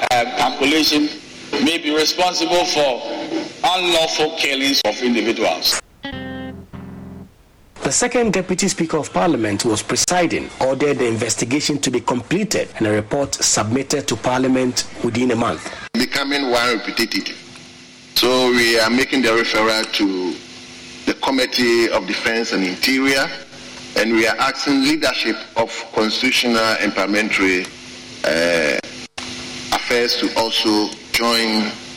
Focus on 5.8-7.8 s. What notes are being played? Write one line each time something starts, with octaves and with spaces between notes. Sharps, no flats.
C#4
F2 C3 G3 C4
F2 C3 G3